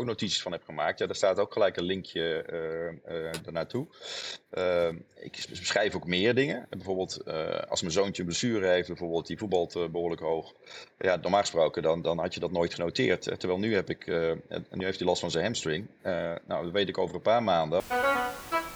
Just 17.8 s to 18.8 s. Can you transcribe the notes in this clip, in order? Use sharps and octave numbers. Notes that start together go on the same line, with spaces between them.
B3
C#4
B3
E4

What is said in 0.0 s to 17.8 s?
notities van heb gemaakt. Ja, daar staat ook gelijk een linkje daarnaartoe. ik beschrijf ook meer dingen. Bijvoorbeeld als mijn zoontje een blessure heeft, bijvoorbeeld die voetbalt behoorlijk hoog. Ja, normaal gesproken dan, dan had je dat nooit genoteerd. Terwijl nu heb ik, nu heeft hij last van zijn hamstring. Uh, nou, dat weet ik over een paar maanden.